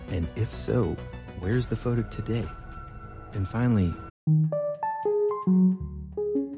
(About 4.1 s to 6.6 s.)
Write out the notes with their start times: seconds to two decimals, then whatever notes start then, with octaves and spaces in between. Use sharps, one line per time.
4.27 D#3
4.52 D5
4.83 A5
5.05 G#4
5.31 C6
5.47 F#3
5.80 D2
6.17 G#4
6.35 C#4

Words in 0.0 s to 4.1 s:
And if so, where's the photo today? And finally,